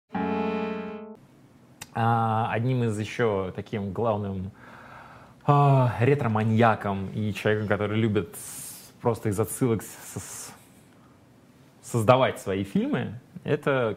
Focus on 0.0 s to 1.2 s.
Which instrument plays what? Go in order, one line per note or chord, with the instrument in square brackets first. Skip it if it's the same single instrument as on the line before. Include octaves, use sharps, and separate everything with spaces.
[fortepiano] F#2 [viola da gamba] G#3 A3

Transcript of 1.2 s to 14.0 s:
А, Одним из еще таким главным а, ретро-маньяком и человеком, который любит с- просто из отсылок с- с- создавать свои фильмы, это